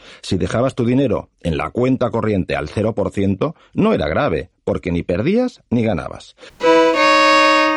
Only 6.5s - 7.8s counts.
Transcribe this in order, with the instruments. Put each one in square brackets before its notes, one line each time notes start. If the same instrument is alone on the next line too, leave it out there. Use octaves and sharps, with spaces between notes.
[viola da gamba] E4 [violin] B4
[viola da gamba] D#4 [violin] C#5